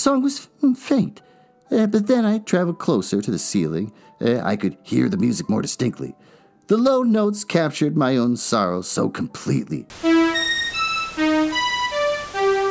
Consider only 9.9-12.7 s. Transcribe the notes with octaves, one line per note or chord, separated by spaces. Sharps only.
E4
A#6
E6
D#4
B5
D5
G4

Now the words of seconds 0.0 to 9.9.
song was faint, uh, but then I traveled closer to the ceiling. Uh, I could hear the music more distinctly. The low notes captured my own sorrow so completely,